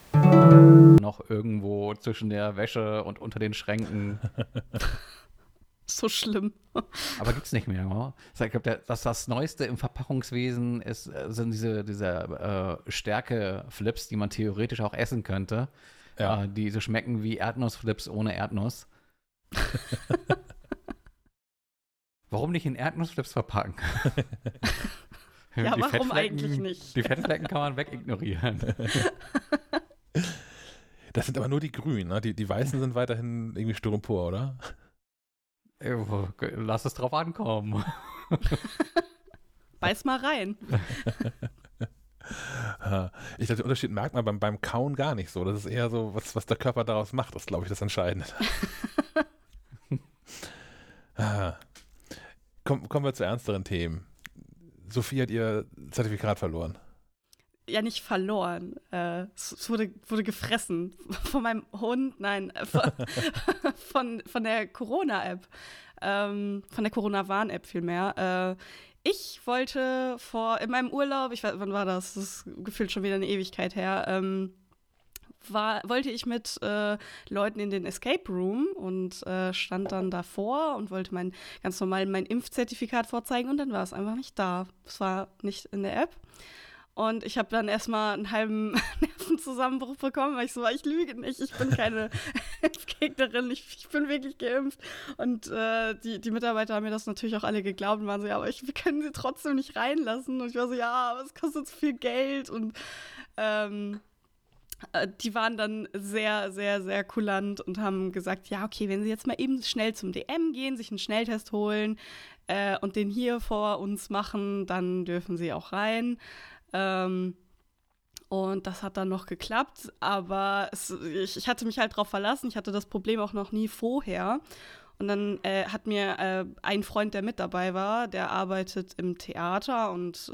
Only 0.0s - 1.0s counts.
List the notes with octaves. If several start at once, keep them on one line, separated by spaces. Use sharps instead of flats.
D3
F#3
E4
E3
D3